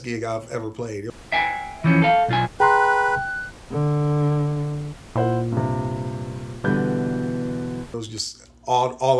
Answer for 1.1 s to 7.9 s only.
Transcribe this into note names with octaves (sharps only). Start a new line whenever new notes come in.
E5 G5 G#5
E3 F3 C#4
A4 F5
B1 F4 G#5
G#4 B4 G5 A#5 C6 F#6
D3
A#2 E4 C5 F#5
G2 C3
B2 D3 E3 G3 B4 G6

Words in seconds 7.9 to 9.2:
was just all all